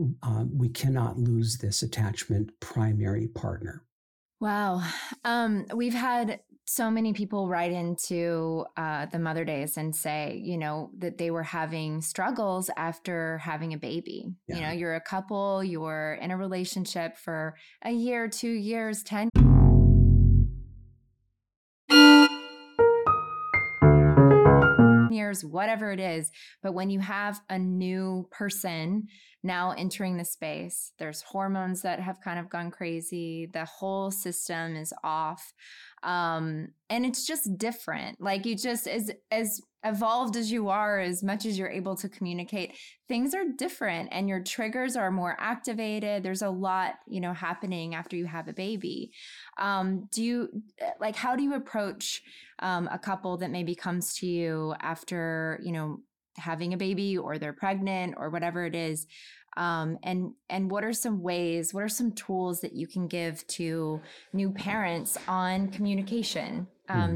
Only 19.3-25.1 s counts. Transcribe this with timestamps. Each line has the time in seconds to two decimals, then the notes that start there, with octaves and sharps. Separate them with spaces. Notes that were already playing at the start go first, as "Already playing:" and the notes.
19.36 F#1 C3
21.90 D4 B4 F6
22.79 A#4
23.07 D#6
23.54 C7
23.82 D2
24.17 C#3
24.31 G#4
24.45 C#2
24.62 F6
24.78 A#2